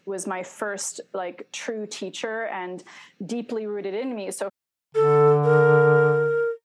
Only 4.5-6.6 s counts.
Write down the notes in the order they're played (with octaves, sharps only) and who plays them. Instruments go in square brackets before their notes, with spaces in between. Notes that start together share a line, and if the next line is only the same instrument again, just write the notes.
[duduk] D3 [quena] A4
[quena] A#4